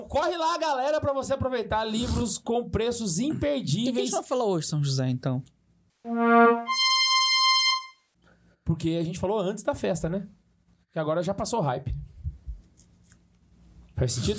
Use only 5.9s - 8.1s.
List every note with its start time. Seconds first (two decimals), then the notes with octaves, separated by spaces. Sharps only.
6.07 A#3
6.68 C6